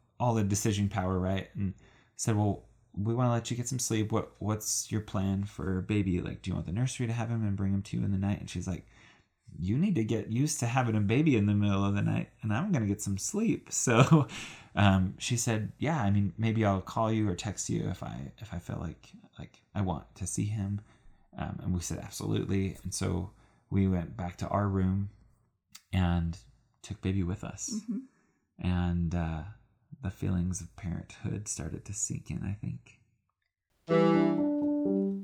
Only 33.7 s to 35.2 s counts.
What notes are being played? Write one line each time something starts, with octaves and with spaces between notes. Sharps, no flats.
E3 G3
D4
D4
D4
G3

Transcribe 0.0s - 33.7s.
all the decision power, right? And said, well, we want to let you get some sleep. What what's your plan for baby? Like, do you want the nursery to have him and bring him to you in the night? And she's like, you need to get used to having a baby in the middle of the night, and I'm gonna get some sleep. So, um, she said, yeah, I mean, maybe I'll call you or text you if I if I feel like like I want to see him. Um, and we said absolutely. And so we went back to our room and took baby with us. Mm-hmm. And uh, the feelings of parenthood started to sink in, I think.